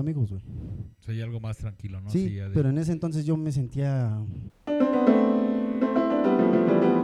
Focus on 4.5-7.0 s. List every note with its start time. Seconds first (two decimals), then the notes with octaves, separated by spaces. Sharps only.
4.67 D4
4.80 C4
4.93 B3
5.07 A3 C4
5.81 A3 C4
5.96 C4 E4
6.10 B3 D4
6.24 G3 B3
6.39 F3 A3
6.53 F3 A3
6.67 E3 G3
6.82 G3 B3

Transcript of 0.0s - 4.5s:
amigos, güey. O sea, ya algo más tranquilo, ¿no? sí, de- pero en ese entonces yo me sentía